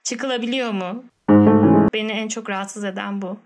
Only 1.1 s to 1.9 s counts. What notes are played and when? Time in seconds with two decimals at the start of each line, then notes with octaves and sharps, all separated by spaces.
1.28 G#2 G#3
1.46 G#2 A3
1.63 E3 C#4
1.73 G#3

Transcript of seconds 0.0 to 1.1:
Çıkılabiliyor mu?